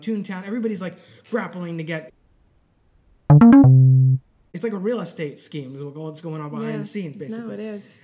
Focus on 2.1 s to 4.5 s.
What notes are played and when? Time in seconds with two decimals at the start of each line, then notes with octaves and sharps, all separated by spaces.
3.30 D3
3.41 A#3
3.52 C#4
3.64 C3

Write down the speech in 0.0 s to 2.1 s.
Toontown. Everybody's like grappling to get.